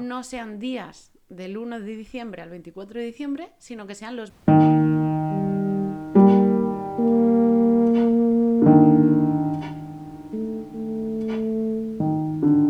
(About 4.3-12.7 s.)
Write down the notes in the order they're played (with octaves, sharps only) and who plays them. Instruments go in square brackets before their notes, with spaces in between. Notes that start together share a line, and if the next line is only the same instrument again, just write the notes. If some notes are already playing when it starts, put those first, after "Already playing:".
[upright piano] D#3 [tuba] A#3
[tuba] G3
[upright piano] G3 [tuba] A#3
[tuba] A#3
[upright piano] D3
D#3
[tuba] A3
A3
[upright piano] D#3
D3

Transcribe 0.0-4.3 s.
no sean días del 1 de diciembre al 24 de diciembre, sino que sean los